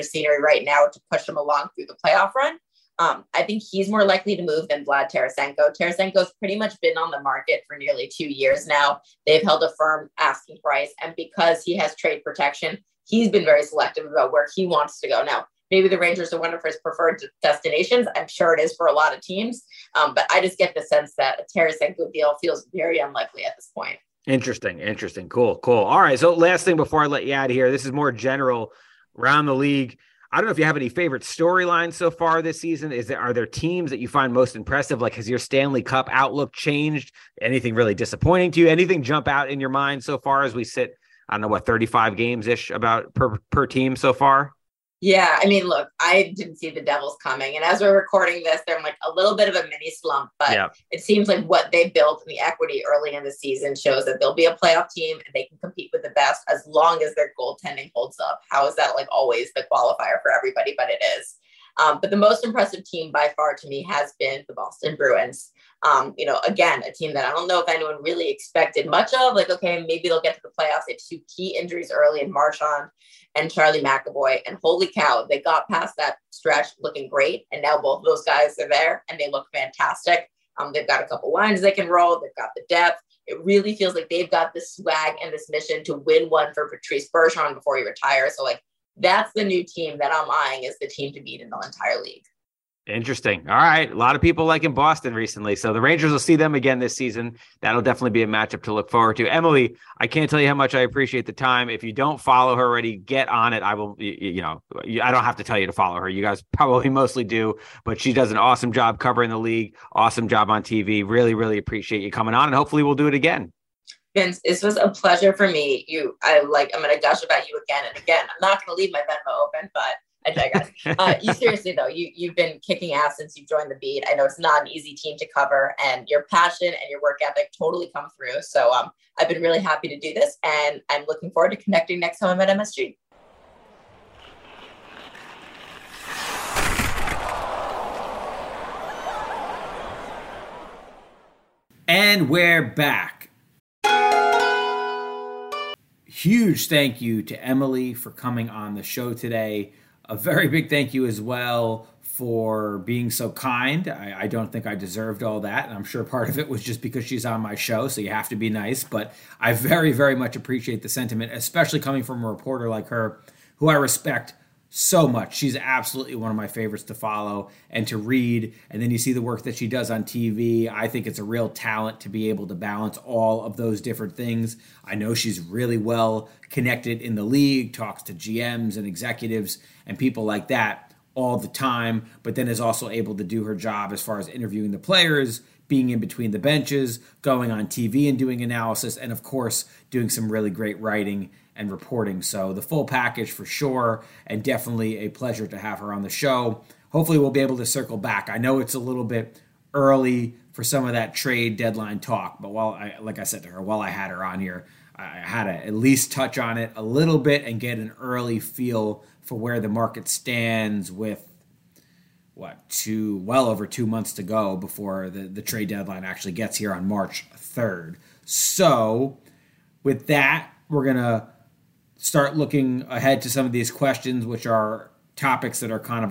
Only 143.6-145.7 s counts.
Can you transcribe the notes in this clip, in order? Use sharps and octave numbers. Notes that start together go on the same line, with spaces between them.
B3 F4 G#4 G#5
F5
A#4
B4
D5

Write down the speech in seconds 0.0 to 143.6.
of scenery right now to push him along through the playoff run. Um, I think he's more likely to move than Vlad Tarasenko. Tarasenko's pretty much been on the market for nearly two years now. They've held a firm asking price. And because he has trade protection, he's been very selective about where he wants to go. Now, maybe the Rangers are one of his preferred destinations. I'm sure it is for a lot of teams. Um, but I just get the sense that a Tarasenko deal feels very unlikely at this point. Interesting. Interesting. Cool. Cool. All right. So, last thing before I let you out of here, this is more general around the league. I don't know if you have any favorite storylines so far this season. Is there are there teams that you find most impressive? Like has your Stanley Cup outlook changed? Anything really disappointing to you? Anything jump out in your mind so far as we sit? I don't know what 35 games ish about per per team so far. Yeah, I mean, look, I didn't see the Devils coming, and as we're recording this, they're like a little bit of a mini slump. But yeah. it seems like what they built in the equity early in the season shows that they'll be a playoff team and they can compete with the best as long as their goaltending holds up. How is that like always the qualifier for everybody? But it is. Um, but the most impressive team by far to me has been the Boston Bruins. Um, you know, again, a team that I don't know if anyone really expected much of. Like, okay, maybe they'll get to the playoffs. They two key injuries early in Marchand and Charlie McAvoy. And holy cow, they got past that stretch looking great. And now both those guys are there and they look fantastic. Um, they've got a couple lines they can roll. They've got the depth. It really feels like they've got this swag and this mission to win one for Patrice Bergeron before he retires. So like that's the new team that I'm eyeing is the team to beat in the entire league. Interesting. All right. A lot of people like in Boston recently. So the Rangers will see them again this season. That'll definitely be a matchup to look forward to. Emily, I can't tell you how much I appreciate the time. If you don't follow her already, get on it. I will, you, know, I don't have to tell you to follow her. You guys probably mostly do, but she does an awesome job covering the league, awesome job on TV. Really, really appreciate you coming on and hopefully we'll do it again. Vince, this was a pleasure for me. You, I like, I'm going to gush about you again and again. I'm not going to leave my Venmo open, but I digress. uh, you seriously though, you you've been kicking ass since you joined the beat. I know it's not an easy team to cover, and your passion and your work ethic totally come through. So um, I've been really happy to do this, and I'm looking forward to connecting next time I'm at MSG. And we're back.